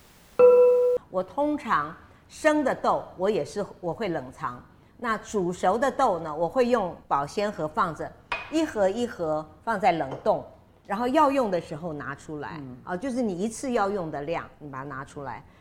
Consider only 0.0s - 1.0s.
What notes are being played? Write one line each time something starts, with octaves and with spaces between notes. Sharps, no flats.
B4